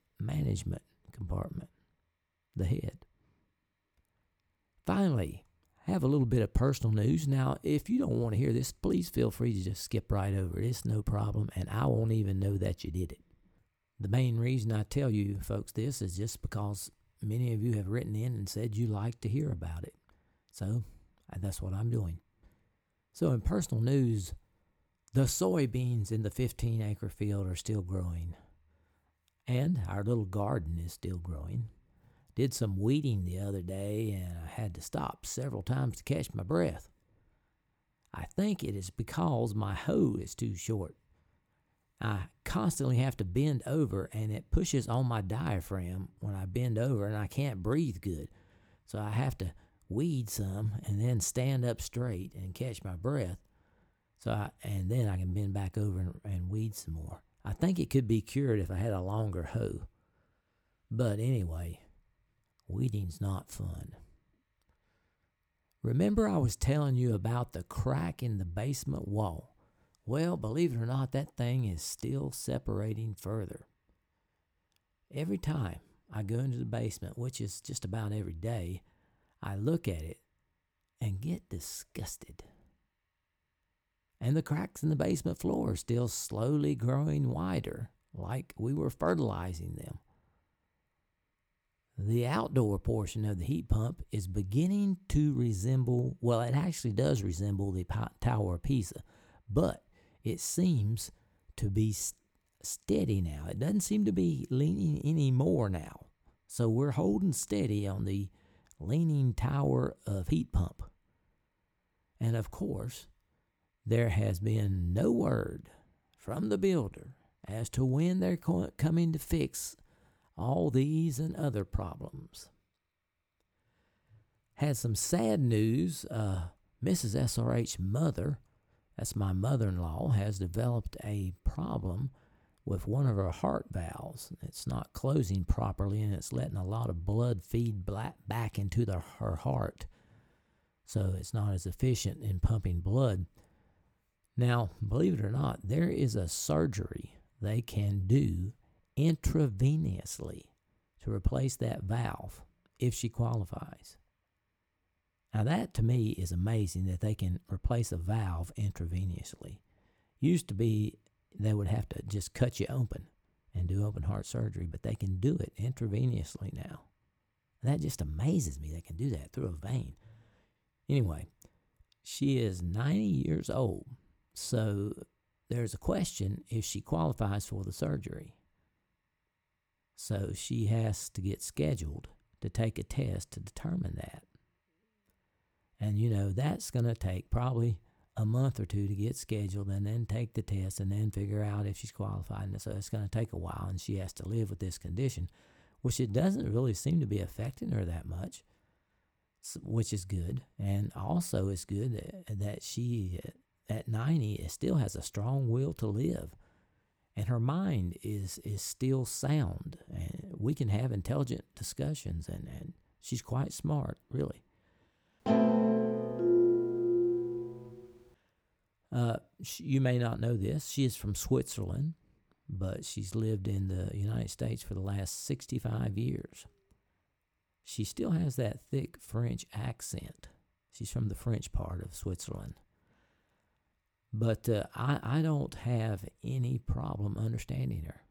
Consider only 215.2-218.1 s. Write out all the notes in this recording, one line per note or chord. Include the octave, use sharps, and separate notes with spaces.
B2 A3 C4
F4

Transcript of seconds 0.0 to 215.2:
management compartment, the head. Finally, have a little bit of personal news. Now, if you don't want to hear this, please feel free to just skip right over it. It's no problem, and I won't even know that you did it. The main reason I tell you folks this is just because many of you have written in and said you like to hear about it. So that's what I'm doing. So, in personal news, the soybeans in the 15 acre field are still growing, and our little garden is still growing. Did some weeding the other day and I had to stop several times to catch my breath. I think it is because my hoe is too short. I constantly have to bend over and it pushes on my diaphragm when I bend over and I can't breathe good. So I have to weed some and then stand up straight and catch my breath so I, and then I can bend back over and, and weed some more. I think it could be cured if I had a longer hoe. But anyway, weeding's not fun. Remember I was telling you about the crack in the basement wall? Well, believe it or not, that thing is still separating further. Every time I go into the basement, which is just about every day, I look at it and get disgusted. and the cracks in the basement floor are still slowly growing wider, like we were fertilizing them. The outdoor portion of the heat pump is beginning to resemble, well, it actually does resemble the Tower of Pisa, but it seems to be steady now. It doesn't seem to be leaning any more now. So we're holding steady on the leaning tower of heat pump. And of course, there has been no word from the builder as to when they're coming to fix all these and other problems. Had some sad news. Uh, Mrs. SRH mother, that's my mother in law, has developed a problem with one of her heart valves. It's not closing properly and it's letting a lot of blood feed back into the, her heart. So it's not as efficient in pumping blood. Now, believe it or not, there is a surgery they can do intravenously to replace that valve if she qualifies. Now, that to me is amazing that they can replace a valve intravenously. Used to be they would have to just cut you open and do open heart surgery, but they can do it intravenously now. And that just amazes me. They can do that through a vein. Anyway, she is 90 years old, so there's a question if she qualifies for the surgery. So she has to get scheduled to take a test to determine that. And you know, that's going to take probably a month or two to get scheduled and then take the test and then figure out if she's qualified. And so it's going to take a while and she has to live with this condition, which it doesn't really seem to be affecting her that much, which is good. And also it's good that she, at 90, still has a strong will to live. And her mind is, is still sound. And we can have intelligent discussions and, and she's quite smart, really.